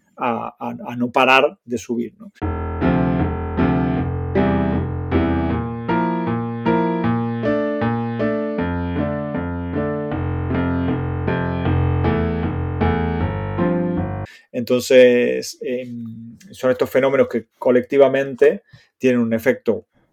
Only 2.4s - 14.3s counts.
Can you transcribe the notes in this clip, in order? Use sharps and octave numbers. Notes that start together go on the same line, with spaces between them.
E1
D2 C3 F3
E1
D2 C3 F3
F1
E2 C3 E3 G3
F1
E2 C3 E3 G3
A#2
F3 A#3 E4 A#4
A#2
F3 A#3 E4 A#4
A#2
A3 D4
A#2
A3 D4
F2
D3 A3 D4
F2
D3 A3 D4
F1
F2 C3
F1
F2 C3
F1
E2 E3 A3
F1
E2 E3 A3
G1
G2 F3 C4 F4
G1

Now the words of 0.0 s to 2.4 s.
a, no parar de subir.